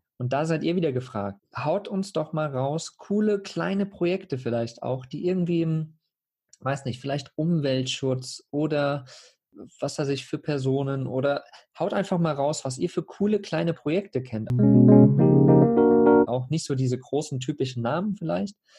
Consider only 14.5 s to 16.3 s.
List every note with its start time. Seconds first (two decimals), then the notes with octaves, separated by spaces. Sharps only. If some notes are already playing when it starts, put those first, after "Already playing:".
Already playing: B2
14.59 G#3 C#4
14.74 B2
14.88 G#3 C#4
15.03 C#3
15.18 F3 A#3 D#4 G4
15.33 C#3
15.47 F3 A#3 D#4 G4
15.62 A#3
15.77 D4 F#4 A#4
15.91 A#3
16.06 D4 F#4 A#4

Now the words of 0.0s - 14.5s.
Und da seid ihr wieder gefragt. Haut uns doch mal raus, coole kleine Projekte vielleicht auch, die irgendwie im, weiß nicht, vielleicht Umweltschutz oder was weiß ich für Personen oder haut einfach mal raus, was ihr für coole kleine Projekte kennt.